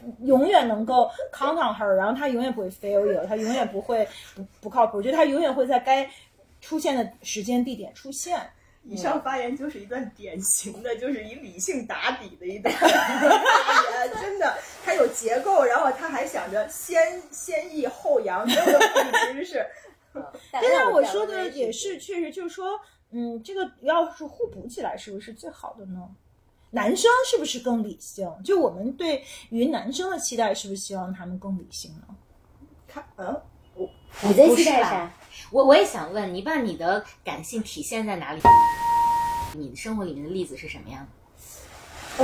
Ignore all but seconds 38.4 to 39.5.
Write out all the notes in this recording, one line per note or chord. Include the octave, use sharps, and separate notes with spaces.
A#5